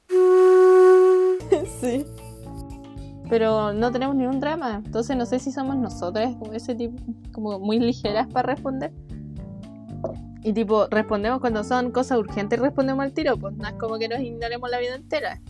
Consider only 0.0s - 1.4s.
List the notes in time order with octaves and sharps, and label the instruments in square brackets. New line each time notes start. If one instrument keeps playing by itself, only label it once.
[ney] F#4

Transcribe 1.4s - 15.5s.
sí. pero no tenemos ningún drama. Entonces no sé si somos nosotras como ese tipo, como muy ligeras para responder. Y tipo, respondemos cuando son cosas urgentes, respondemos al tiro, pues no es como que nos ignoremos la vida entera.